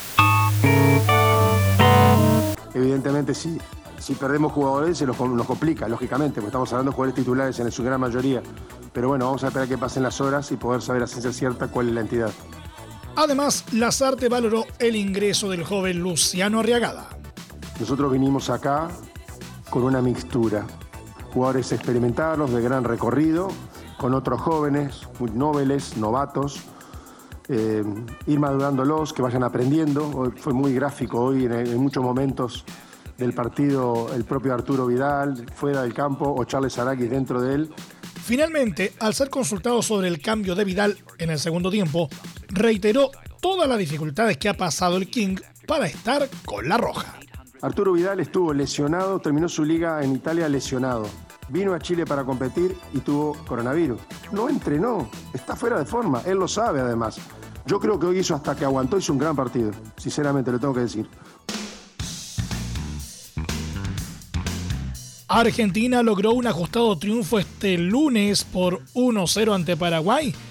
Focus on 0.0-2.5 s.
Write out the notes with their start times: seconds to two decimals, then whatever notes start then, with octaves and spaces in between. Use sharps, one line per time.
0.19 G#2 A5 C#6 D#6
0.64 C#3 A3 A#4
1.09 A3 D5 F#5
1.38 G2
1.80 C3 A3 B3 A#5 C6
2.18 D#4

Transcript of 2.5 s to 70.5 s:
Evidentemente, si, si perdemos jugadores, se nos, complica, lógicamente, porque estamos hablando de jugadores titulares en su gran mayoría. Pero bueno, vamos a esperar que pasen las horas y poder saber a ciencia cierta cuál es la entidad. Además, Lazarte valoró el ingreso del joven Luciano Arriagada. Nosotros vinimos acá con una mixtura. Jugadores experimentados, de gran recorrido, con otros jóvenes, muy nobles, novatos, eh, ir madurándolos, que vayan aprendiendo. fue muy gráfico hoy en, muchos momentos del partido el propio Arturo Vidal fuera del campo o Charles Arakis dentro de él. Finalmente, al ser consultado sobre el cambio de Vidal en el segundo tiempo, reiteró todas las dificultades que ha pasado el King para estar con la roja. Arturo Vidal estuvo lesionado, terminó su liga en Italia lesionado. Vino a Chile para competir y tuvo coronavirus. No entrenó, está fuera de forma, él lo sabe además. Yo creo que hoy hizo hasta que aguantó, hizo un gran partido, sinceramente lo tengo que decir. Argentina logró un ajustado triunfo este lunes por 1-0 ante Paraguay